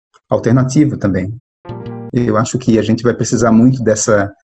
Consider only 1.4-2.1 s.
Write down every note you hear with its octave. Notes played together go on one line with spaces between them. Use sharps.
F3
A#2 G3
A#3
A#2
G4